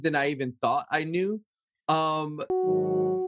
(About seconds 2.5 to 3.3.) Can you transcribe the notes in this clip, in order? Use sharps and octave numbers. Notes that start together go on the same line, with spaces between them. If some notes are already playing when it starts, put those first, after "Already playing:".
Already playing: F#4
G#2 D#3 F#3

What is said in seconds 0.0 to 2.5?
than i even thought i knew um